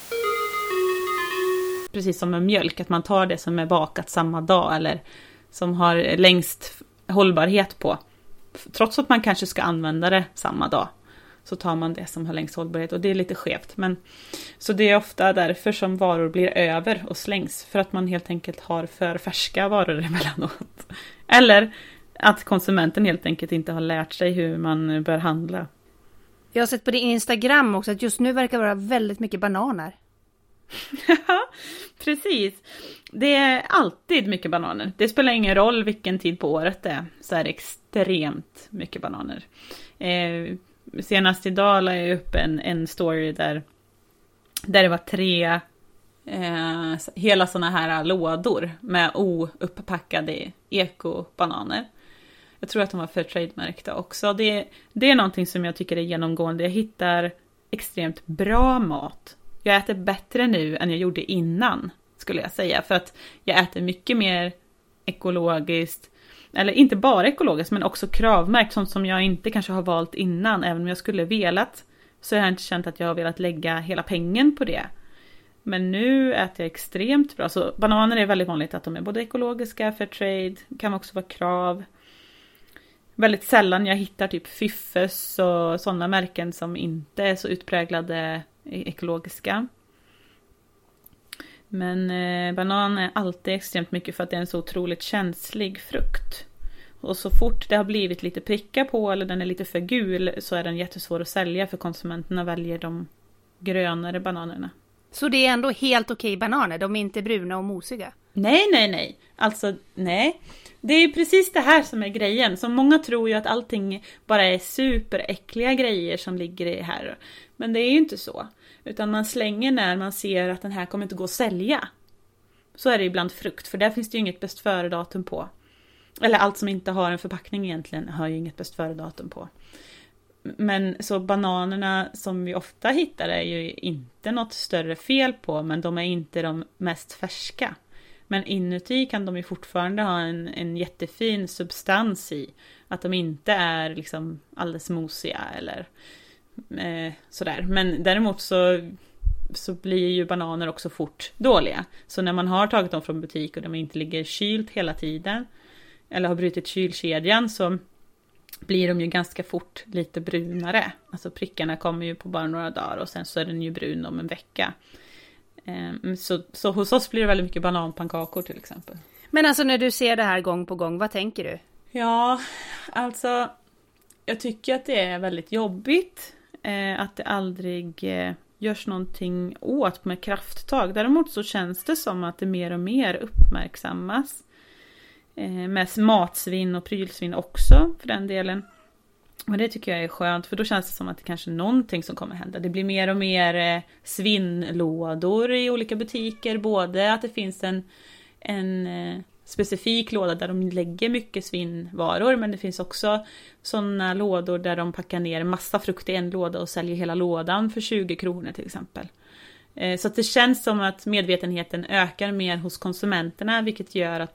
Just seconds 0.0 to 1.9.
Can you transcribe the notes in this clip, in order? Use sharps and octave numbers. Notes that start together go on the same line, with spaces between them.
A#4
G#4
G#4
G#4
F#4
F#4
G#4
F4
F#4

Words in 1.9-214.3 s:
Precis som med mjölk, att man tar det som är bakat samma dag eller som har längst hållbarhet på. Trots att man kanske ska använda det samma dag så tar man det som har längst hållbarhet och det är lite skevt. Men, så det är ofta därför som varor blir över och slängs. För att man helt enkelt har för färska varor emellanåt. Eller att konsumenten helt enkelt inte har lärt sig hur man bör handla. Jag har sett på din Instagram också att just nu verkar vara väldigt mycket bananer. Ja, precis. Det är alltid mycket bananer. Det spelar ingen roll vilken tid på året det är, så är det extremt mycket bananer. Eh, senast idag la jag upp en, en story där, där det var tre eh, hela sådana här lådor med ouppackade ekobananer. Jag tror att de var Fairtrade-märkta också. Det, det är någonting som jag tycker är genomgående. Jag hittar extremt bra mat. Jag äter bättre nu än jag gjorde innan, skulle jag säga. För att jag äter mycket mer ekologiskt, eller inte bara ekologiskt men också kravmärkt, sånt som jag inte kanske har valt innan, även om jag skulle velat. Så jag har inte känt att jag har velat lägga hela pengen på det. Men nu äter jag extremt bra. Så bananer är väldigt vanligt att de är både ekologiska, Fairtrade, kan också vara krav. Väldigt sällan jag hittar typ Fiffes och sådana märken som inte är så utpräglade ekologiska. Men eh, banan är alltid extremt mycket för att det är en så otroligt känslig frukt. Och så fort det har blivit lite prickar på eller den är lite för gul så är den jättesvår att sälja för konsumenterna väljer de grönare bananerna. Så det är ändå helt okej bananer, de är inte bruna och mosiga? Nej, nej, nej. Alltså, nej. Det är precis det här som är grejen. Så många tror ju att allting bara är superäckliga grejer som ligger i här. Men det är ju inte så. Utan man slänger när man ser att den här kommer inte gå att sälja. Så är det ibland frukt, för där finns det ju inget bäst före-datum på. Eller allt som inte har en förpackning egentligen har ju inget bäst före-datum på. Men så bananerna som vi ofta hittar är ju inte något större fel på, men de är inte de mest färska. Men inuti kan de ju fortfarande ha en, en jättefin substans i. Att de inte är liksom alldeles mosiga eller eh, sådär. Men däremot så, så blir ju bananer också fort dåliga. Så när man har tagit dem från butik och de inte ligger kylt hela tiden eller har brutit kylkedjan så blir de ju ganska fort lite brunare. Alltså prickarna kommer ju på bara några dagar och sen så är den ju brun om en vecka. Ehm, så, så hos oss blir det väldigt mycket bananpannkakor till exempel. Men alltså när du ser det här gång på gång, vad tänker du? Ja, alltså jag tycker att det är väldigt jobbigt eh, att det aldrig eh, görs någonting åt med krafttag. Däremot så känns det som att det mer och mer uppmärksammas. Eh, med matsvinn och prylsvinn också för den delen. Och det tycker jag är skönt för då känns det som att det kanske är någonting som kommer hända. Det blir mer och mer eh, svinnlådor i olika butiker. Både att det finns en, en eh, specifik låda där de lägger mycket svinnvaror men det finns också sådana lådor där de packar ner massa frukt i en låda och säljer hela lådan för 20 kronor till exempel. Eh, så att det känns som att medvetenheten ökar mer hos konsumenterna vilket gör att